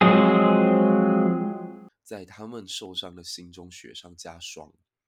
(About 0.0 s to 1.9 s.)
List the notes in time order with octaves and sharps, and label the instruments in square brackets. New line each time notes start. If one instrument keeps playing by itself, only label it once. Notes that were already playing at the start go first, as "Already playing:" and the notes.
[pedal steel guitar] F3 F#3 G#3 C4 G#4